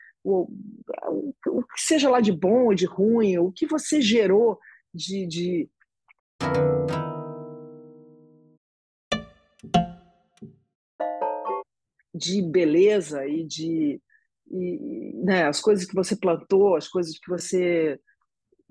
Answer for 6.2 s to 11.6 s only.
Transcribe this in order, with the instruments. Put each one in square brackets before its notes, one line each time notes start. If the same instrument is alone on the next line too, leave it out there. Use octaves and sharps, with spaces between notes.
[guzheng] F2 D3 B3 E4 A#4
D3
D#3 D#4 E4
[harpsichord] D5
F3
[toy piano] D#4 C5 D#5 F5 C6
A4 C5 C#5 A5 A#5
G4 B4 A5 C#6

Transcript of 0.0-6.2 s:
o, o, o que seja lá de bom ou de ruim, o que você gerou de, de,